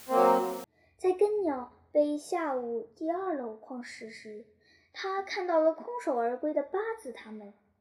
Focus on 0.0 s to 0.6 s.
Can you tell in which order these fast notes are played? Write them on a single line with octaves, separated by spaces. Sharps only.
C4 A#3 F#3